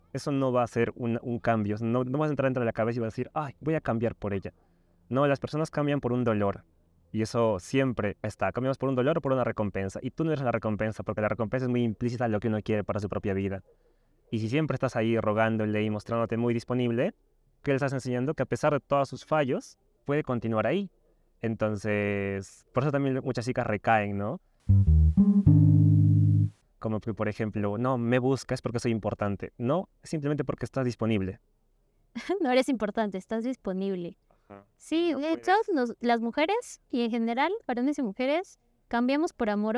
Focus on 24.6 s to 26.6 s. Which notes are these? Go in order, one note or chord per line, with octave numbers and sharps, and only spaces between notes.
G2
D#2
G3 G#3
G#2 D#3 C#4 D4